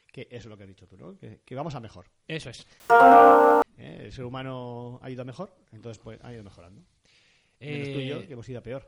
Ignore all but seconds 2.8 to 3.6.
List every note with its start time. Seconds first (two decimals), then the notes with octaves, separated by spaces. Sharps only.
2.90 A#3
3.00 C4
3.11 D4